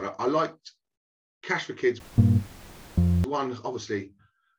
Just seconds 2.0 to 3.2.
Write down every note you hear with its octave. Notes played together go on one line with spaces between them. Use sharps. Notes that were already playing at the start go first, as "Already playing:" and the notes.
G2 A#2
F2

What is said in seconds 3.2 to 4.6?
One, obviously,